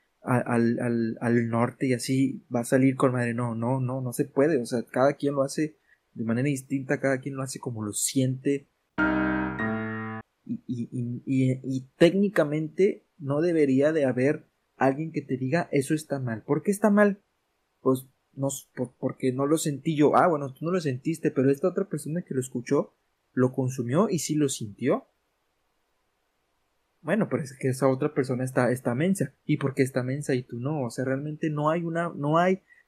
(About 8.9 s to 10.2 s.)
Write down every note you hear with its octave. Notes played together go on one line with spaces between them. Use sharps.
C2 D#4 F6
A2 A#6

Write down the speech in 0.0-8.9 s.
al, al, al norte y así va a salir con madre. No, no, no, no se puede. O sea, cada quien lo hace de manera distinta, cada quien lo hace como lo siente